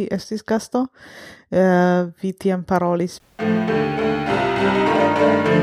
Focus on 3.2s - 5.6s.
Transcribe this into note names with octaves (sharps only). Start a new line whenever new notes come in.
A2 F3 A3
D#2 D3 A3 G4
D#2 D3 A3
C2 C3 G3 F4
C2 C3 G3
D#4
G2 D#3 A3 F4
D4
D#4
G2 D#3 A3 D4
D3 F3 A3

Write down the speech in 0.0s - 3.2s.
estis gasto, uh, vi tiam parolis